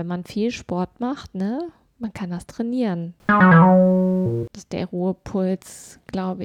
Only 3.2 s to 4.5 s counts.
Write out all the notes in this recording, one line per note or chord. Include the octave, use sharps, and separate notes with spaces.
G#3
F#3
E3
F#3
A#2